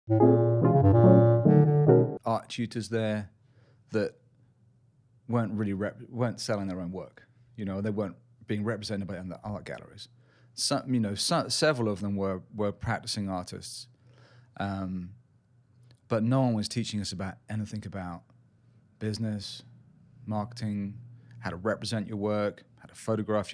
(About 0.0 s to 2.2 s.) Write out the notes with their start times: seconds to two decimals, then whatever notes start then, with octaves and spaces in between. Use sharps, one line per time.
0.09 A2
0.20 A#2 A3 C4 F4 G#4
0.61 B2 E3 G#3 C#4 F4
0.72 C#3
0.82 G2
0.93 A#2
1.04 F#3 A3 C#4
1.45 D3 D#3 F#3 A3
1.66 D3
1.87 B2 D#3 G#3 C#4 F#4 A#4